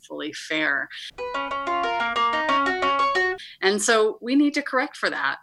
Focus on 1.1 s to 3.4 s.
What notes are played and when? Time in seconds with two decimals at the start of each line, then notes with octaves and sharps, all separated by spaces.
1.18 B4
1.34 C#4
1.51 C#4
1.67 F4
1.83 A#4
2.00 A#3
2.16 A#3
2.33 D#4
2.49 C#4
2.66 F#4
2.82 C#4
2.99 C#5
3.15 F#4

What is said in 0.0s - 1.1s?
fully fair.